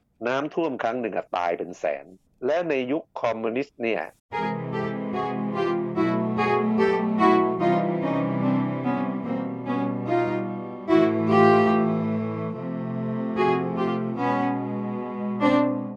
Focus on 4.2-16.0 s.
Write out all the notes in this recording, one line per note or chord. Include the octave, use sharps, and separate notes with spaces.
C3 E3 G#3 G#4 A#4
G4 A4
F#4 G#4
F4 G4
B2 F#3 A3 E4 F#4
F#4 G#4
G4 A4
E4 F#4
C3 E3 G3 D#4 F4
C#4 D#4
C4 D4
B3 C#4
B2 G3 A#3 C4
B3 C#4
D#4 F4
A2 E3 A3 E4 F#4
F4 G4
C3 F3 A3
F#4 G#4
F4 G4
B2 G#3 B3 C#4
C4 D4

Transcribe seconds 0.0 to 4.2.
น้ำท่วมครั้งหนึ่งอะตายเป็นแสนและในยุคคอมมิวนิสต์เนี่ย